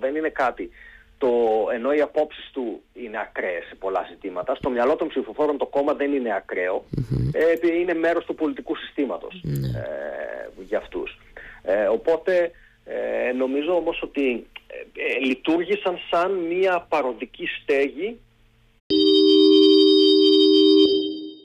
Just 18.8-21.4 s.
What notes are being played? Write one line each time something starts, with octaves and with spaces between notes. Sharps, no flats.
D#4 G4